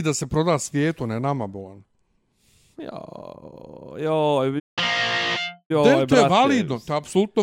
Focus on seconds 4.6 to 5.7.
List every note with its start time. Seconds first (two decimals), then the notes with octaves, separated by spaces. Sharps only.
4.79 F3 A#3